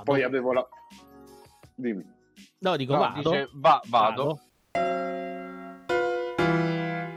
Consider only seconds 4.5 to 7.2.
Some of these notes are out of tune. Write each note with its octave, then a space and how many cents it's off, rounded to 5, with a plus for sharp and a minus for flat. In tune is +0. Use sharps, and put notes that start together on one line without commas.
F#3 +0 C4 +30 F5 -35
F4 +15 B4 +0
E3 +0 G3 +0 F4 +0